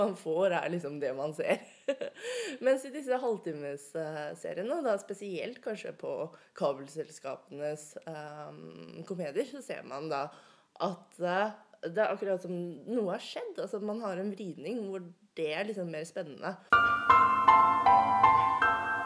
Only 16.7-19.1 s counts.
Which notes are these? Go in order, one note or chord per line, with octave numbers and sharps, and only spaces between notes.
D6 F6
C6 E6
A5 C6
G5 B5
A5 C6
E6 G6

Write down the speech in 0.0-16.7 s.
man får, er liksom det man ser. Mens i disse halvtimesseriene, da spesielt kanskje på kabelselskapenes eh, komedier, så ser man da at eh, det er akkurat som noe har skjedd. altså Man har en vridning hvor det er liksom mer spennende.